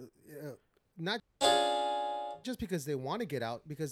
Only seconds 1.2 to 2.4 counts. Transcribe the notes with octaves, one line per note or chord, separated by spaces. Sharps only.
C#4 D4 F4 G#4